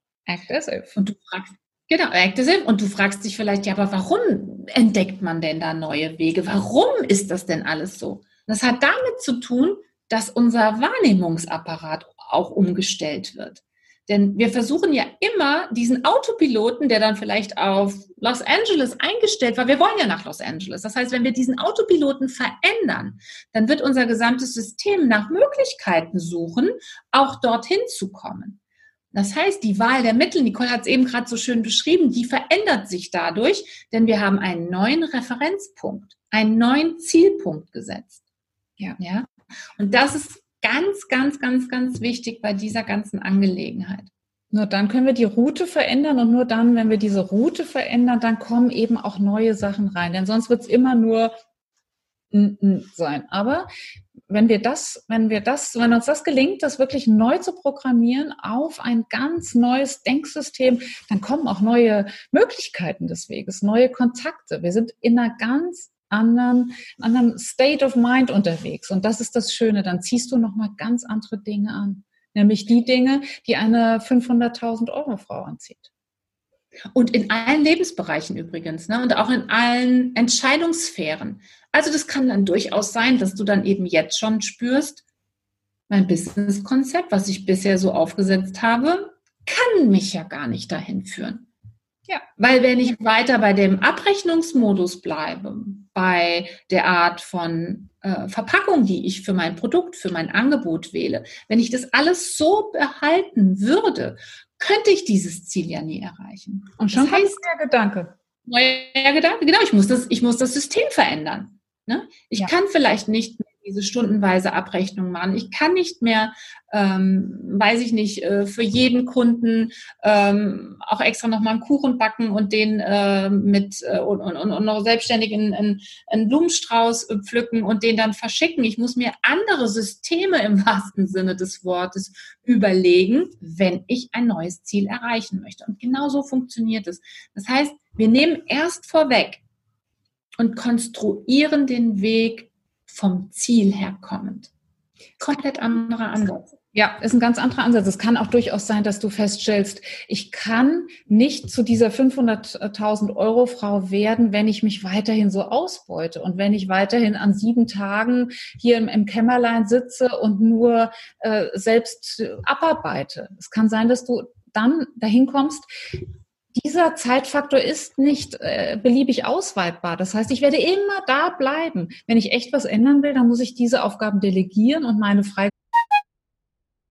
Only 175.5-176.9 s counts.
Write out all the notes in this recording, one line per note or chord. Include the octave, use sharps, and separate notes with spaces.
A#5
G#5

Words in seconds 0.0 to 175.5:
Act as if. Und du fragst, genau, act as if. Und du fragst dich vielleicht, ja, aber warum entdeckt man denn da neue Wege? Warum ist das denn alles so? Das hat damit zu tun, dass unser Wahrnehmungsapparat auch umgestellt wird. Denn wir versuchen ja immer diesen Autopiloten, der dann vielleicht auf Los Angeles eingestellt war, wir wollen ja nach Los Angeles. Das heißt, wenn wir diesen Autopiloten verändern, dann wird unser gesamtes System nach Möglichkeiten suchen, auch dorthin zu kommen. Das heißt, die Wahl der Mittel, Nicole hat es eben gerade so schön beschrieben, die verändert sich dadurch, denn wir haben einen neuen Referenzpunkt, einen neuen Zielpunkt gesetzt. Ja. ja? Und das ist ganz, ganz, ganz, ganz wichtig bei dieser ganzen Angelegenheit. Nur dann können wir die Route verändern und nur dann, wenn wir diese Route verändern, dann kommen eben auch neue Sachen rein. Denn sonst wird es immer nur sein. Aber wenn wir das, wenn wir das, wenn uns das gelingt, das wirklich neu zu programmieren auf ein ganz neues Denksystem, dann kommen auch neue Möglichkeiten des Weges, neue Kontakte. Wir sind in einer ganz anderen, anderen State of Mind unterwegs. Und das ist das Schöne. Dann ziehst du nochmal ganz andere Dinge an. Nämlich die Dinge, die eine 500.000 Euro Frau anzieht. Und in allen Lebensbereichen übrigens, ne? Und auch in allen Entscheidungssphären. Also das kann dann durchaus sein, dass du dann eben jetzt schon spürst, mein Businesskonzept, was ich bisher so aufgesetzt habe, kann mich ja gar nicht dahin führen. Ja, weil wenn ich weiter bei dem Abrechnungsmodus bleibe, bei der Art von äh, Verpackung, die ich für mein Produkt, für mein Angebot wähle, wenn ich das alles so behalten würde, könnte ich dieses Ziel ja nie erreichen. Und schon das heißt, der Gedanke. Neuer Gedanke, genau, ich muss das, ich muss das System verändern. Ne? Ich ja. kann vielleicht nicht diese stundenweise Abrechnung machen. Ich kann nicht mehr, ähm, weiß ich nicht, äh, für jeden Kunden ähm, auch extra nochmal einen Kuchen backen und den äh, mit äh, und, und, und noch selbstständig in, in, einen Blumenstrauß pflücken und den dann verschicken. Ich muss mir andere Systeme im wahrsten Sinne des Wortes überlegen, wenn ich ein neues Ziel erreichen möchte. Und genau so funktioniert es. Das heißt, wir nehmen erst vorweg und konstruieren den Weg vom Ziel her kommend. Komplett anderer Ansatz. Ja, ist ein ganz anderer Ansatz. Es kann auch durchaus sein, dass du feststellst, ich kann nicht zu dieser 500.000 Euro Frau werden, wenn ich mich weiterhin so ausbeute und wenn ich weiterhin an sieben Tagen hier im, im Kämmerlein sitze und nur äh, selbst abarbeite. Es kann sein, dass du dann dahin kommst, dieser Zeitfaktor ist nicht äh, beliebig ausweitbar. Das heißt, ich werde immer da bleiben. Wenn ich echt was ändern will, dann muss ich diese Aufgaben delegieren und meine frei